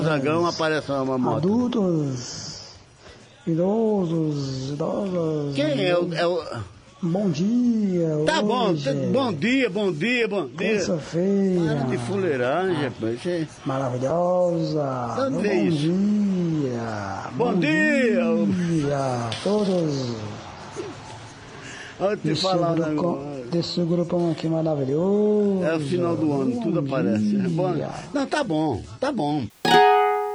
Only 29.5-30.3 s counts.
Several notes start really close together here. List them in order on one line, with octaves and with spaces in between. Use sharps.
G#5 A#5 F#5 G#4